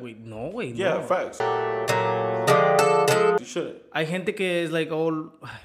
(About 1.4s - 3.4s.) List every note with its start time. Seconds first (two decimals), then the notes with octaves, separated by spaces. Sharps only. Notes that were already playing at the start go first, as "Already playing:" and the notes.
Already playing: A#2 F#3 A3 G4
1.88 A#2 F#3 A3
2.47 D3 F3 G#3 G4
2.79 A4
3.08 D3 F3 G#3 A4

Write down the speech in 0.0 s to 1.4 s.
güey, no, güey. Yeah, no. facts.